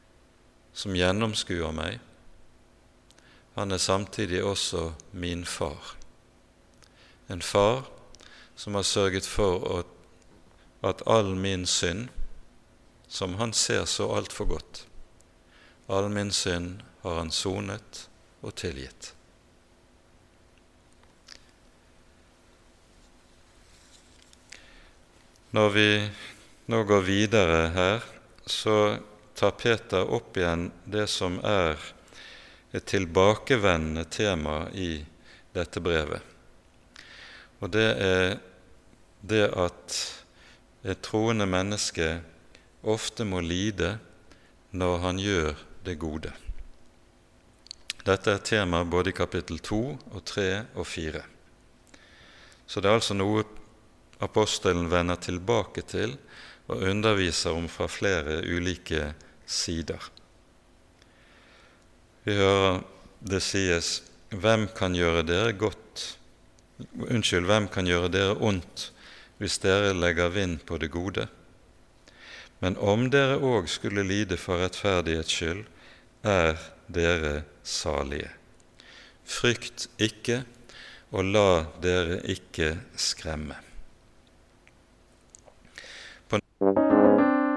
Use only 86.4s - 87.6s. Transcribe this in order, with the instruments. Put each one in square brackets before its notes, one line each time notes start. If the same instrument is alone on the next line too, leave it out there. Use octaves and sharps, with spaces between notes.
[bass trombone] G2
[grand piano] C#4 D#4
[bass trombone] G#2 [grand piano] C4 D4
[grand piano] B3 C#4
C4 D4